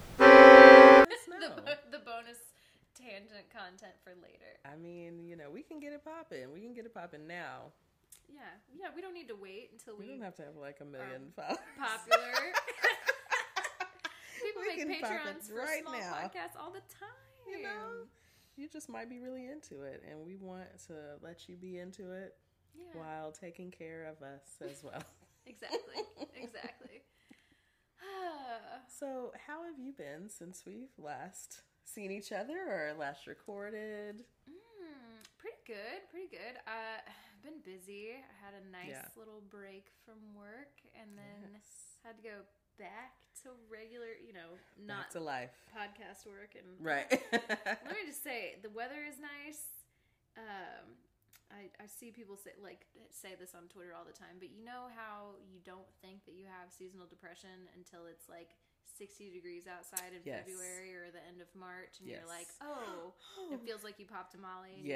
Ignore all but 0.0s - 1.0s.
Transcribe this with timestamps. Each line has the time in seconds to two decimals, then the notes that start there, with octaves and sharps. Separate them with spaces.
0.20 C4 C#4 G4 A4 B4 C5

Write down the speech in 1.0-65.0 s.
us the know. bo- the bonus tangent content for later. I mean, you know, we can get it popping. We can get it popping now. Yeah, yeah. We don't need to wait until We we, don't have to have like a million followers. popular. People We make can pop it Patreons for right small now. podcasts all the time. You know, you just might be really into it, and we want to let you be into it Yeah. while taking care of us as well. Exactly. Exactly. so, how have you been since we've last seen each other or last recorded? Mm, pretty good. Pretty good. Uh, I've been busy. I had a nice Yeah. little break from work, and then Yes. had to go back to regular, you know, Back not to life, podcast work. And right? let me just say, the weather is nice. Um, I, I see people say like say this on Twitter all the time, but you know how you don't think that you have seasonal depression until it's like 60 degrees outside in Yes. February or the end of March, and Yes. you're like, oh, it feels like you popped a Molly. And yes,